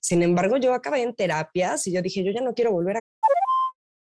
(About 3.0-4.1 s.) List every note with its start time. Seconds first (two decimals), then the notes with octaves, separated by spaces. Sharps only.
3.23 A5
3.29 C#5
3.35 F5
3.41 G5
3.47 C6